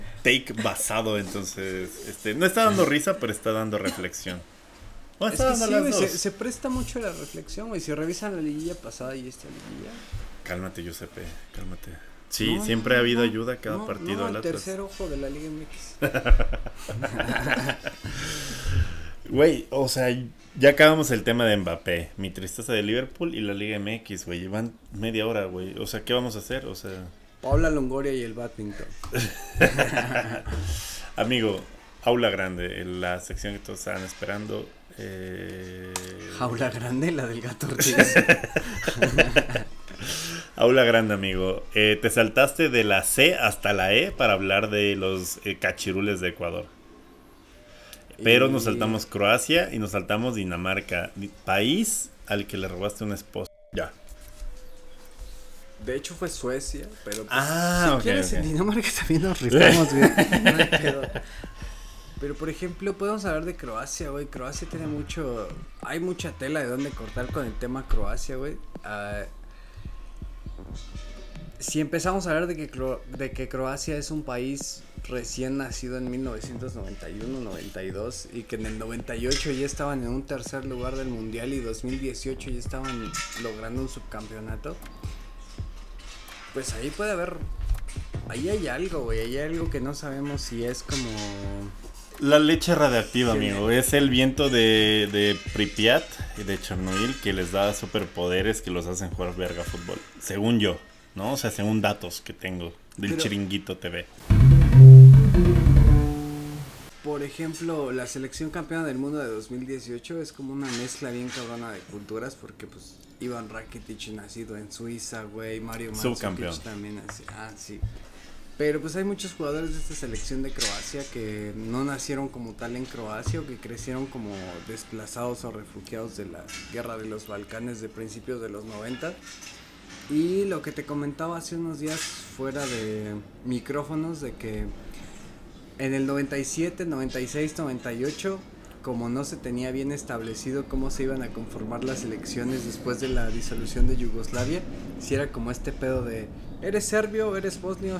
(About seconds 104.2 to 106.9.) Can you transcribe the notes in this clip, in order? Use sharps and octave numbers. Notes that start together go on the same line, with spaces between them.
A2
C3
E3
D3
C3
D3
G3
F3
F3
E3
D3
D3
D3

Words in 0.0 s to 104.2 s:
take basado. Entonces, este, no está dando risa, pero está dando reflexión. se, presta mucho la reflexión, güey. Si revisan la liguilla pasada y esta liguilla. Cálmate, Giuseppe, cálmate. Sí, siempre ha habido ayuda cada partido. No, el tercer ojo de la Liga MX. Güey, o sea, ya acabamos el tema de Mbappé, mi tristeza de Liverpool y la Liga MX, güey. Llevan media hora, güey. O sea, ¿qué vamos a hacer? O sea. Paula Longoria y el badminton. Amigo, Aula Grande, la sección que todos estaban esperando. Eh... Aula Grande, la del gato Aula Grande, amigo. Eh, te saltaste de la C hasta la E para hablar de los eh, cachirules de Ecuador. Pero nos saltamos Croacia y nos saltamos Dinamarca, país al que le robaste una esposa. Ya. De hecho fue Suecia, pero pues, ah, si quieres en Dinamarca también nos rifamos, güey. pero por ejemplo, podemos hablar de Croacia, güey. Croacia tiene mucho. Hay mucha tela de dónde cortar con el tema Croacia, güey. Uh, si empezamos a hablar de que, de que Croacia es un país recién nacido en 1991-92 y que en el 98 ya estaban en un tercer lugar del mundial y 2018 ya estaban logrando un subcampeonato, pues ahí puede haber, ahí hay algo, güey, hay algo que no sabemos si es como... La leche radiactiva, amigo, es el viento de, de Pripyat y de Chernobyl que les da superpoderes que los hacen jugar verga fútbol, según yo. ¿No? O sea, según datos que tengo del Chiringuito TV.